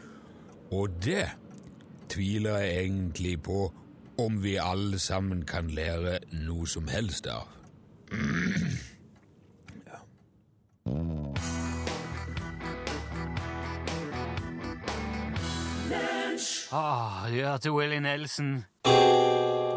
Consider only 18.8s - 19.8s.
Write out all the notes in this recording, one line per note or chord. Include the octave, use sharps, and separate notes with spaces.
B2 C4 G4 G#4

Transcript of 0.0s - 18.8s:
Og det tviler jeg egentlig på om vi alle sammen kan lære noe som helst av. Ah, du hørte Willy Nelson.